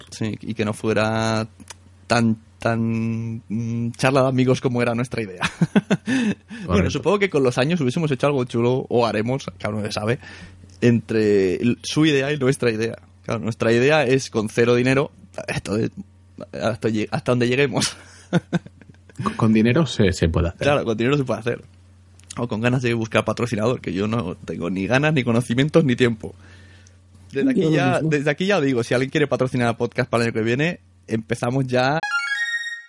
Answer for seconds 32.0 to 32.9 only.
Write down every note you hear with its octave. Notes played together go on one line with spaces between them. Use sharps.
G#5
F6
C#7
G#6
A#6